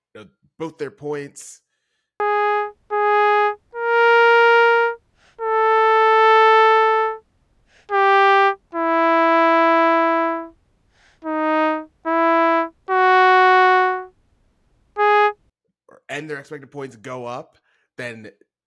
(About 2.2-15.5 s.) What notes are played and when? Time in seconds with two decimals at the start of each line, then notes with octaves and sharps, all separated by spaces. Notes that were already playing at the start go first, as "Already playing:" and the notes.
Already playing: G#4
2.93 G#4
3.75 A#4
5.41 A4
7.92 G4
8.75 E4
11.25 D#4
12.07 E4
12.91 F#4
14.98 G#4